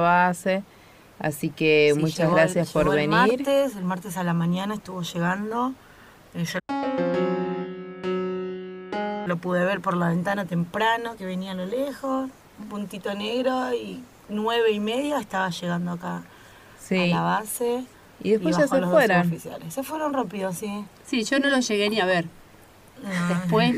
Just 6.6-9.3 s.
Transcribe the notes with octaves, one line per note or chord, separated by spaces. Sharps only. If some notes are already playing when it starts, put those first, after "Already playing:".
C#4
C4
F3
F#3
F#3
G#3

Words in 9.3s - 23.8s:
lo pude ver por la ventana temprano, que venía a lo lejos, un puntito negro y nueve y media estaba llegando acá a la base. Y después ya se fueron. Se fueron rápido, sí. Sí, yo no los llegué ni a ver. Después